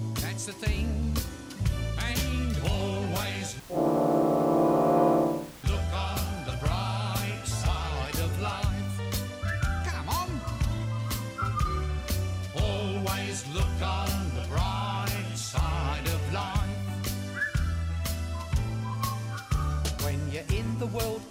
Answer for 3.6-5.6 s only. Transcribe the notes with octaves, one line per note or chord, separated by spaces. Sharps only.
D#2 A2 D3 E3 F3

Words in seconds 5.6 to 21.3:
look on the bright side of life. Come on. Always look on the bright side of life. When you're in the World